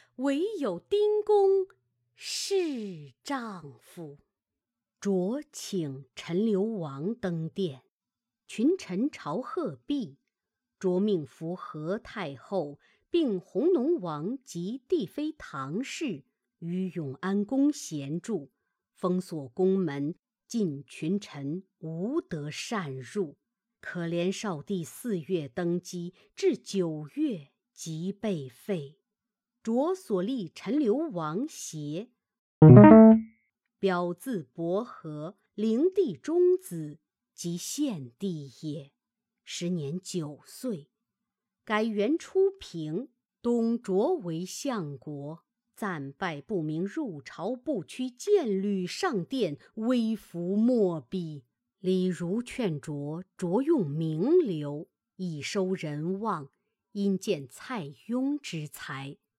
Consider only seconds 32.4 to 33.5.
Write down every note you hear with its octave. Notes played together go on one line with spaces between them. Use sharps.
D#3
B2
G#3
D#4
A3